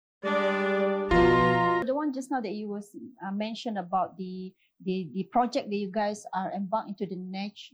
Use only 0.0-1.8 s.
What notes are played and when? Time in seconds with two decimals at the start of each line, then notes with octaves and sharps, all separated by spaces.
0.24 G3 G#3 D4 D5
1.11 B2 F3 F4 A#5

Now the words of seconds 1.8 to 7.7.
the one just now that you was uh, mentioned about the the the project that you guys are embarked into the nat-